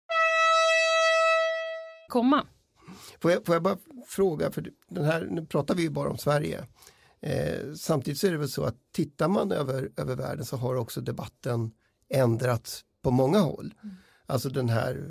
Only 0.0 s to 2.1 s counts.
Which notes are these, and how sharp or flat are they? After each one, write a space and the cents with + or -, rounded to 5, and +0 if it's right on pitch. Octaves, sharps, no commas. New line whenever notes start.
E5 -20